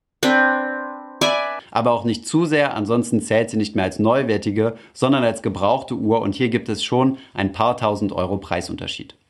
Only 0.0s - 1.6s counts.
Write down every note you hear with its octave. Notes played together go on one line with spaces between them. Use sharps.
C4 D4 B4
B4 D5 E5 G#5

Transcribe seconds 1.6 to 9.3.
aber auch nicht zu sehr, ansonsten zählt sie nicht mehr als neuwertige, sondern als gebrauchte Uhr und hier gibt es schon ein paar tausend Euro Preisunterschied.